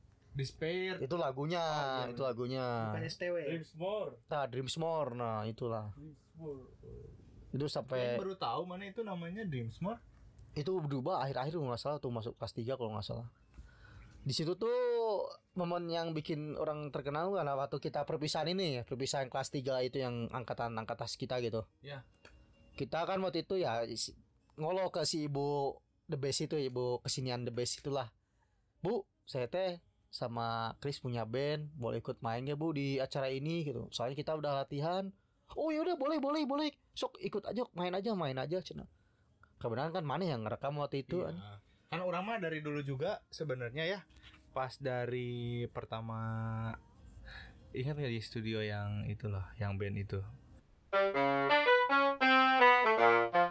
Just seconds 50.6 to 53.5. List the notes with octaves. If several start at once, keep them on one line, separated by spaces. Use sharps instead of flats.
G3
C#3
D4
B4
C#4
C4
B3
A3
A#2
F3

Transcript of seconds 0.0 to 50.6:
Despair. Itu lagunya itu lagunya. Bukan STW nah Dreams More nah itulah. Itu sampai baru tahu mana itu namanya Dreamsmore itu berubah akhir-akhir nggak salah tuh masuk kelas 3 kalau nggak salah di situ tuh momen yang bikin orang terkenal karena waktu kita perpisahan ini ya perpisahan kelas 3 itu yang angkatan angkat atas kita gitu. Ya kita kan waktu itu ya ngolo ke si ibu the best itu ibu kesinian the best itulah. Bu saya teh sama Chris punya band boleh ikut main ya bu di acara ini gitu. Soalnya kita udah latihan. Oh yaudah boleh boleh boleh. Sok ikut aja main aja main aja cina. Kebenaran kan mana yang ngerekam waktu itu Iya. an. Kan orang mah dari dulu juga sebenarnya ya pas dari pertama ingat nggak di studio yang itu loh yang band itu